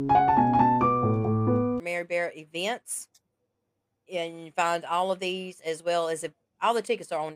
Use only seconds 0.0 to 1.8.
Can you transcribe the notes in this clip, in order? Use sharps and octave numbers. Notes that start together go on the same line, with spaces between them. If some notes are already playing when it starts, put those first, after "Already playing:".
Already playing: C#3
G#5
C#4 F#5
A5
B2 G#5
G#5
B2 A5
B3 D6
A2
A2
B3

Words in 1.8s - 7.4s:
Mary Barrett events, and you find all of these as well as if all the tickets are on